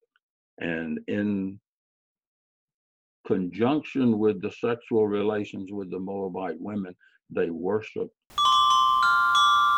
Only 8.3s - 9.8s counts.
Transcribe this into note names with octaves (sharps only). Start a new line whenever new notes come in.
D6
C6
D6
C6
F6
D6